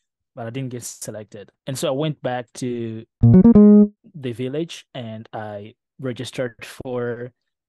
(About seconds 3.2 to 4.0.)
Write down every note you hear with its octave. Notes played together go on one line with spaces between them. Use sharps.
A#2
F#3
A#3
G#3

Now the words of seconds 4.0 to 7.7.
the village and I registered for